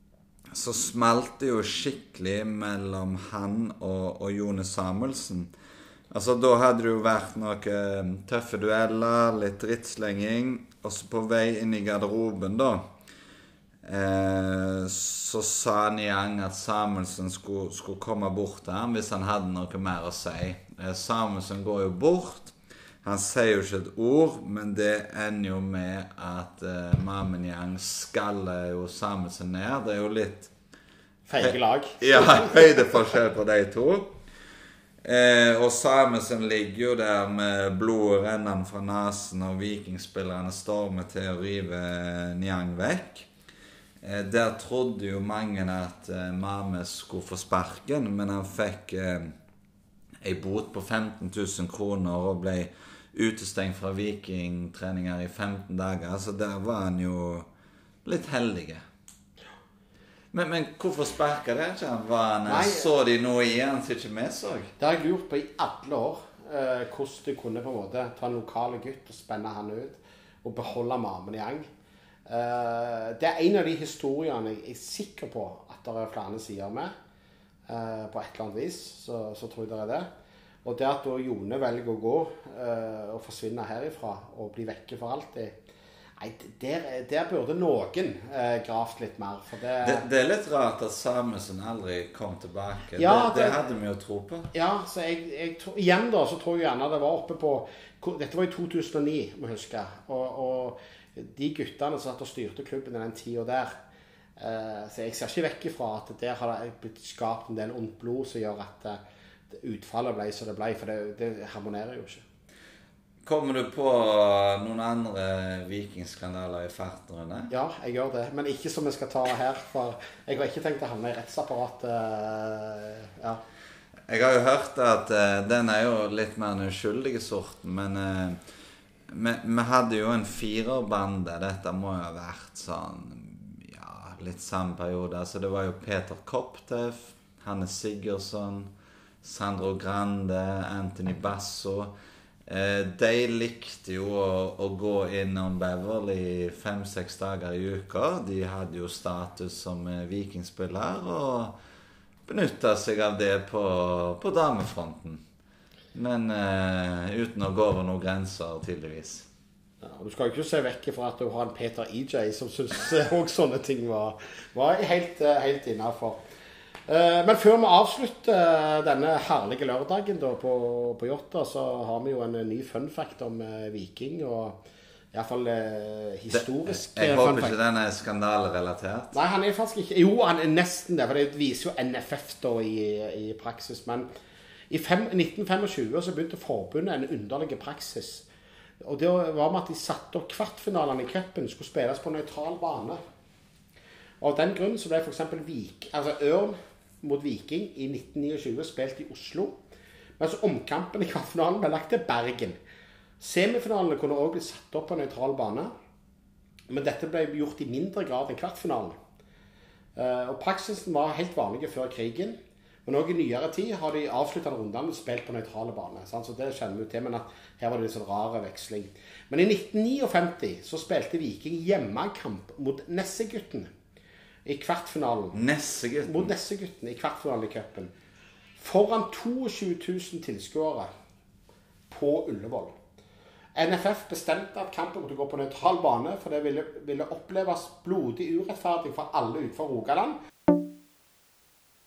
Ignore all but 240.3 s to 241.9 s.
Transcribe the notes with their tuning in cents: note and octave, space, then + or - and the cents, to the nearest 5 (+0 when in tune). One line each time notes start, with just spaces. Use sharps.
F3 +25 D4 +0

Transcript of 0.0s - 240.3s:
så smalt det jo skikkelig mellom han og, og Jone Samuelsen. Altså, Da hadde det jo vært noen eh, tøffe dueller, litt drittslenging. Og så på vei inn i garderoben, da Eh, så sa Niang at Samuelsen skulle, skulle, komme bort til ham hvis han hadde noe mer å si. Eh, Samuelsen går jo bort. Han sier jo ikke et ord, men det ender jo med at eh, Mamen Yang skaller jo Samuelsen ned. Det er jo litt Feige lag. ja, høydeforskjell på de to. Eh, og Samuelsen ligger jo der med blodet rennende fra nesen, og vikingspillerne stormer til å rive Niang vekk. Eh, der trodde jo mange at eh, Mames skulle få sparken, men han fikk eh, ei bot på 15 000 kroner og ble utestengt fra vikingtreninger i 15 dager. Så der var han jo litt heldig. Men, men hvorfor sparka det ikke han? så de noe i han som ikke vi så? Det har jeg lurt på i alle år. Eh, hvordan du kunne på en måte ta en lokale gutt og spenne han ut og beholde mamen i ang. Uh, det er en av de historiene jeg er sikker på at det er flere sider med. Uh, på et eller annet vis så, så, tror jeg det er det. Og det at da Jone velger å gå uh, og forsvinne herifra og bli vekke for alltid Nei, der, der burde noen eh, gravd litt mer, for det, Det, det er litt rart at Samuelsen aldri kom tilbake. Ja, det, det hadde vi jo tro på. Ja, så jeg, jeg igjen da, så tror jeg gjerne det var oppe på Dette var i 2009, må jeg huske. Og, og de guttene som satt og styrte klubben i den tida der eh, Så jeg ser ikke vekk ifra at der har det blitt skapt en del ondt blod som gjør at eh, utfallet ble som det ble. For det, det harmonerer jo ikke. Kommer du på noen andre vikingskandaler i farten? Ja, jeg gjør det. Men ikke som vi skal ta her. For jeg har ikke tenkt å havne i rettsapparatet. eh, Ja. Jeg har jo hørt at eh, den er jo litt mer den uskyldige sorten, men eh, vi, hadde jo en firerbande. Dette må jo ha vært sånn Ja, litt samme periode. Så det var jo Peter Kopteff, Hanne Sigurdsson, Sandro Grande, Anthony Basso. Eh, de likte jo å, å gå innom Beverly fem-seks dager i uka. De hadde jo status som eh, vikingspiller. og benytta seg av det på, på damefronten. Men uh, uten å gå over noen grenser, tydeligvis. Ja, Du skal jo ikke se vekk fra at du har en Peter EJ som syns òg sånne ting var, var helt, eh, helt innafor. Men før vi avslutter denne herlige lørdagen da på, på Jåtta, så har vi jo en ny fun fact om uh, Viking. Og iallfall eh, historisk Jeg fact Jeg håper ikke den er skandalerelatert. Nei, han er faktisk ikke Jo, han er nesten det, for det viser jo NFF da i, i praksis. Men i fem, 1925 så begynte forbundet en underlig praksis. Og det var med at de satte opp kvartfinalene i cupen skulle spilles på nøytral bane. Og av den grunn så ble f.eks. Altså Ørn mot Viking i 1929 spilt i Oslo. Mens omkampen i kvartfinalen ble lagt til Bergen. Semifinalene kunne òg bli satt opp på nøytral bane. Men dette ble gjort i mindre grad enn kvartfinalen. Eh, Og praksisen var helt vanlig før krigen. Men òg i nyere tid har de avsluttende rundene spilt på nøytrale bane. sant? Så det kjenner vi til, men at her var det en sånn rar veksling. Men i 1959 så spilte Viking hjemmekamp mot Nessegutten i kvartfinalen. Mot Nessegutten. Nessegutten i kvartfinalen i cupen. Foran 22 000 tilskuere på Ullevål. NFF bestemte at kampen måtte gå på nøytral bane, for det ville, ville oppleves blodig urettferdig for alle utenfor Rogaland